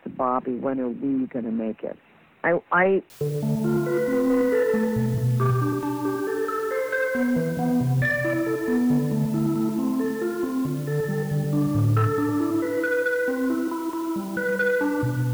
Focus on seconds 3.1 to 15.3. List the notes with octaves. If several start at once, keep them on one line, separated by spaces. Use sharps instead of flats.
D3
A3
F4
B4
C4
B4
A4
A3
B2
B2
G4
D4
D4
G4
A4
A4
C5
C5
B3
E3
B3
C3
D5
E4
A4
B3
D3
A3
E4
A3
C4
A4
F4
C4
D3
A4
G3
D3
D4
A2
A4
D4
E4
B4
B4
B4
C4
E4
E4
E4
G3
B4
B4
D4
B2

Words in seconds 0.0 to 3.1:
to Bobby, "When are we going to make it?" I, I,